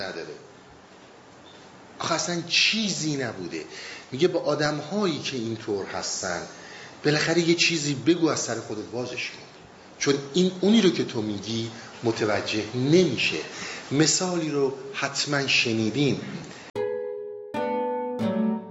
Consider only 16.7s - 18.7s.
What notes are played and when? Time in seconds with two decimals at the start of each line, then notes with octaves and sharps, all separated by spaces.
16.76 G#4 B4
17.54 B3 D4
18.19 F#3 G3 A3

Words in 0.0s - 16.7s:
نداره. آخه اصلا چیزی نبوده. میگه با آدم هایی که اینطور هستن بالاخره یه چیزی بگو از سر خودت بازش کن. چون این اونی رو که تو میگی متوجه نمیشه. مثالی رو حتما شنیدین.